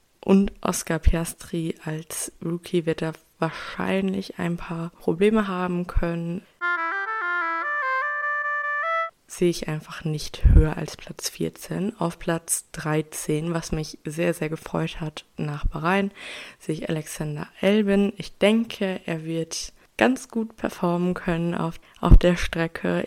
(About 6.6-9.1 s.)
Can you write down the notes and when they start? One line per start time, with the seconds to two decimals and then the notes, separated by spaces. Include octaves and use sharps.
6.62 F4
6.77 E4
6.92 G4
7.06 A4
7.21 F4
7.42 E4
7.63 D5
7.82 C5
8.02 D5
8.22 D5
8.43 D5
8.63 D5
8.83 E5